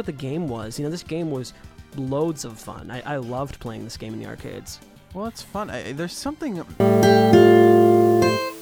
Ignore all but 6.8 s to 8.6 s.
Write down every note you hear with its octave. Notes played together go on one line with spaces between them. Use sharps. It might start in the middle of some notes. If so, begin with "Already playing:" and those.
Already playing: A2 G3
G4
F4
C5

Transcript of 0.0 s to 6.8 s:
what the game was. You know, this game was loads of fun. I, I loved playing this game in the arcades. Well, it's fun. I, there's something